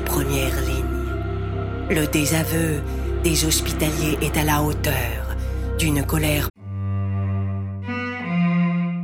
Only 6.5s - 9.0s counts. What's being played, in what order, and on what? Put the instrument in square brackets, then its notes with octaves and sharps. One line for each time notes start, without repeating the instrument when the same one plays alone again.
[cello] G2
B3
F3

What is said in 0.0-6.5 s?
première ligne. Le désaveu des hospitaliers est à la hauteur d'une colère